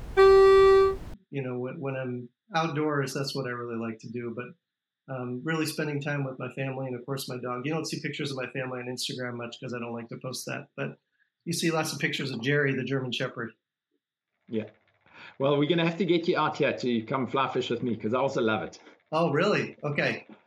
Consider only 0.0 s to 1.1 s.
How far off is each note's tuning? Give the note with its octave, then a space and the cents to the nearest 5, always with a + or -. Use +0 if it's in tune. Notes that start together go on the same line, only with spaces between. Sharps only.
G4 -20